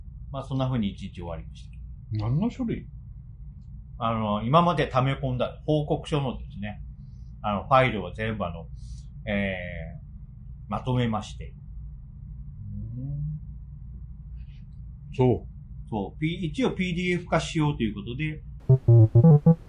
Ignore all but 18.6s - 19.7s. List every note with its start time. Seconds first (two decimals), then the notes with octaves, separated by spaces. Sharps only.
18.69 C3
18.88 A#2
18.99 A2
19.15 A#2
19.24 E3
19.31 D3
19.46 E3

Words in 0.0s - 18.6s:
まあそんな風に一日終わりました。何の書類あの、今まで溜め込んだ報告書のですね、あの、ファイルを全部あの、えー、まとめまして、そ そう、P、一応 PDF 化しようということで、